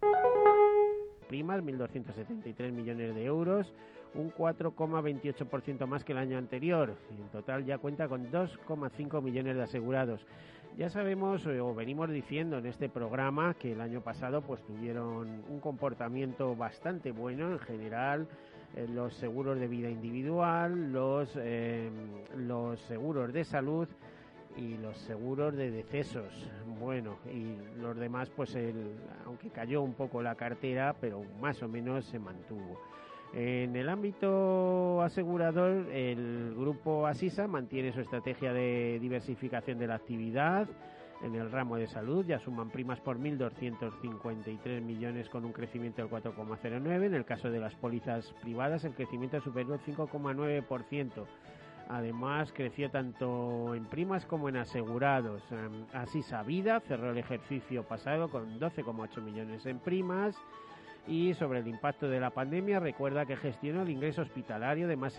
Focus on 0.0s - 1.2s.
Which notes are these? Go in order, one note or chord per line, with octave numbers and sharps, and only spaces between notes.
G#4
F#5
B4
G#4
G#4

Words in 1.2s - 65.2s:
primas, 1.273 millones de euros, un 4,28% más que el año anterior. En total ya cuenta con 2,5 millones de asegurados. Ya sabemos eh, o venimos diciendo en este programa que el año pasado pues tuvieron un comportamiento bastante bueno en general eh, los seguros de vida individual, los, eh, los seguros de salud y los seguros de decesos. Bueno, y los demás, pues el, aunque cayó un poco la cartera, pero más o menos se mantuvo. En el ámbito asegurador, el grupo Asisa mantiene su estrategia de diversificación de la actividad. En el ramo de salud ya suman primas por 1.253 millones con un crecimiento del 4,09. En el caso de las pólizas privadas, el crecimiento es superior al 5,9%. Además, creció tanto en primas como en asegurados. Em, así Sabida cerró el ejercicio pasado con 12,8 millones en primas. Y sobre el impacto de la pandemia, recuerda que gestionó el ingreso hospitalario de más